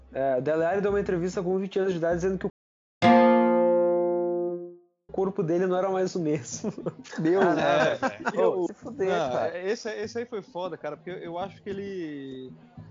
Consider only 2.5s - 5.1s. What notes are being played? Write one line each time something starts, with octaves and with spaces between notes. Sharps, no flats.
F3 A#3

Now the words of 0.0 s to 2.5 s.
É, o Dele Alli deu uma entrevista com 20 anos de idade dizendo que o